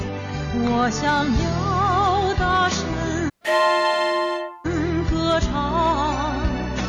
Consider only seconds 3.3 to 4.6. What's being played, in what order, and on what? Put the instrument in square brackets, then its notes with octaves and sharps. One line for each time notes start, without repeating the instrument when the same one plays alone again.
[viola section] F4 A5 C6 [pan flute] D#5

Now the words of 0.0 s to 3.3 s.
我想要大声